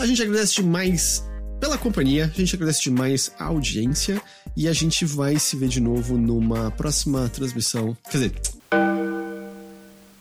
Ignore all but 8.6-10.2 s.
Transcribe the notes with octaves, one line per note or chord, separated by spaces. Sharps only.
G3 E4 A#4 G5